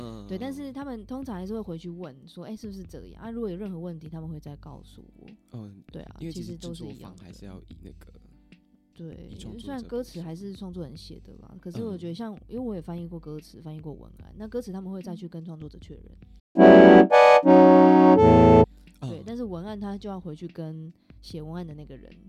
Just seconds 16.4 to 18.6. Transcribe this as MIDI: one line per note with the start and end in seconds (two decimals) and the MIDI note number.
16.58 17.00 54
16.58 17.00 55
16.58 17.00 57
16.58 17.00 59
16.58 17.00 61
16.58 17.00 64
17.12 17.36 71
17.12 17.36 74
17.12 17.36 75
17.12 17.36 78
17.12 17.36 80
17.12 17.36 81
17.45 18.13 54
17.45 18.13 61
17.45 18.13 63
18.17 18.61 40
18.17 18.61 45
18.17 18.61 69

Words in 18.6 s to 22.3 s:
对，嗯但是文案他就要回去跟写文案的那个人